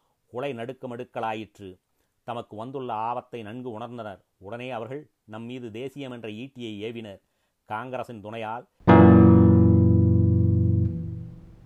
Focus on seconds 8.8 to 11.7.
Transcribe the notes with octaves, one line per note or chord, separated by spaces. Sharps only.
F#2 A#2 E3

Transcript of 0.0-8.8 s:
குலை நடுக்கமெடுக்கலாயிற்று. தமக்கு வந்துள்ள ஆபத்தை நன்கு உணர்ந்தனர். உடனே அவர்கள் நம் மீது தேசியம் என்ற ஈட்டியை ஏவினர். காங்கிரசின் துணையால்